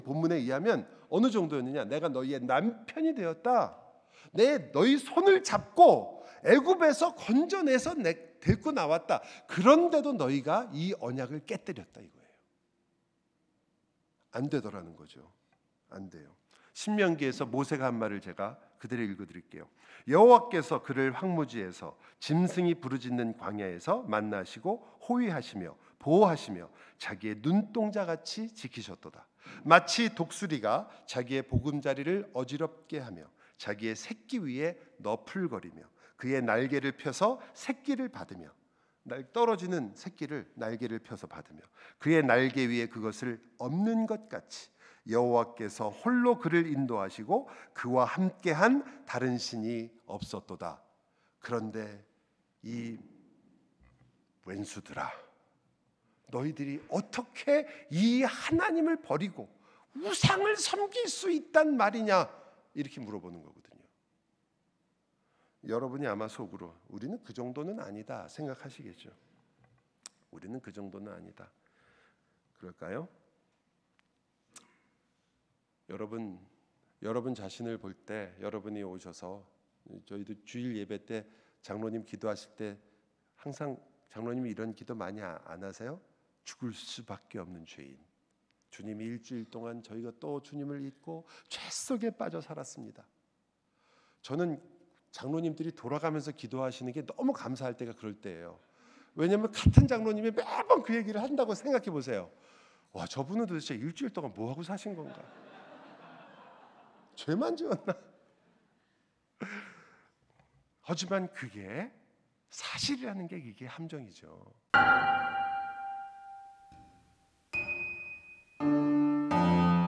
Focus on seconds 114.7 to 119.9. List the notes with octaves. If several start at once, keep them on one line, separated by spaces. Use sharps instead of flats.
G5 F6
D#7
D3
F2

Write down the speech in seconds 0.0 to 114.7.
본문에 의하면 어느 정도였느냐? 내가 너희의 남편이 되었다. 내 너희 손을 잡고 애굽에서 건져내서 내, 데리고 나왔다. 그런데도 너희가 이 언약을 깨뜨렸다 이거예요. 안 되더라는 거죠. 안 돼요. 신명기에서 모세가 한 말을 제가 그대로 읽어 드릴게요. 여호와께서 그를 황무지에서 짐승이 부르짖는 광야에서 만나시고 호위하시며 보호하시며 자기의 눈동자 같이 지키셨도다. 마치 독수리가 자기의 보금자리를 어지럽게 하며 자기의 새끼 위에 너풀거리며 그의 날개를 펴서 새끼를 받으며 날 떨어지는 새끼를 날개를 펴서 받으며 그의 날개 위에 그것을 없는 것 같이 여호와께서 홀로 그를 인도하시고 그와 함께한 다른 신이 없었도다. 그런데 이 왼수들아 너희들이 어떻게 이 하나님을 버리고 우상을 섬길 수 있단 말이냐 이렇게 물어보는 거거든요. 여러분이 아마 속으로 우리는 그 정도는 아니다 생각하시겠죠. 우리는 그 정도는 아니다. 그럴까요? 여러분 여러분 자신을 볼때 여러분이 오셔서 저희도 주일 예배 때 장로님 기도하실 때 항상 장로님이 이런 기도 많이 안 하세요? 죽을 수밖에 없는 죄인. 주님이 일주일 동안 저희가 또 주님을 잊고 죄 속에 빠져 살았습니다. 저는 장로님들이 돌아가면서 기도하시는 게 너무 감사할 때가 그럴 때예요. 왜냐하면 같은 장로님이 매번 그 얘기를 한다고 생각해 보세요. 와 저분은 도대체 일주일 동안 뭐 하고 사신 건가? 죄만 지었나? 하지만 그게 사실이라는 게 이게 함정이죠.